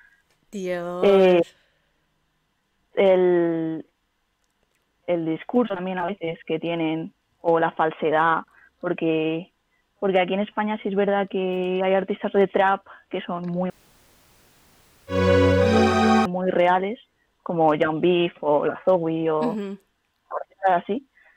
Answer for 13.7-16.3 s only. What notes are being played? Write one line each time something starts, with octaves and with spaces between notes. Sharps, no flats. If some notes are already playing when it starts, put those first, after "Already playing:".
F#2 B4 C#5
A3 F#4 G5 D#6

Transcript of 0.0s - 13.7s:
Dios. Eh, el, el discurso también a veces que tienen o la falsedad, porque porque aquí en España sí es verdad que hay artistas de trap que son muy